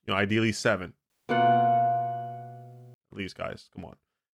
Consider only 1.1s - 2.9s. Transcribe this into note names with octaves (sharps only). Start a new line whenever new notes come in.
B2 A#3 F4 F#5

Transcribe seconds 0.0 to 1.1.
You know, ideally seven